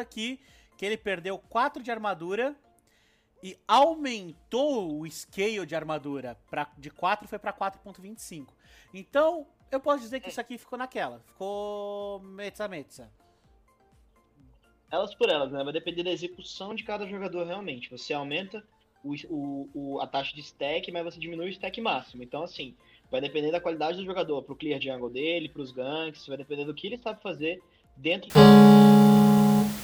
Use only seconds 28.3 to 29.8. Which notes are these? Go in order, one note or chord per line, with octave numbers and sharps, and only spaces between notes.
D3 G#3 C#4